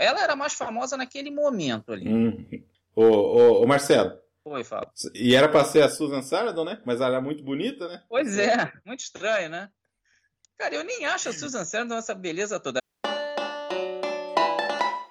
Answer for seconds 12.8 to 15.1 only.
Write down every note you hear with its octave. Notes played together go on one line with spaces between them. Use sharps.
D4 D5
D4
F#3
D4
E3 B5
A5
D4
B5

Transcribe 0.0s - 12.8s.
Ela era mais famosa naquele momento ali. Hum. Ô, ô, ô, Marcelo, Foi, Fábio. e era pra ser a Susan Sarandon, né? Mas ela era muito bonita, né? Pois é, muito estranho, né? Cara, eu nem acho a Susan Sarandon essa beleza toda.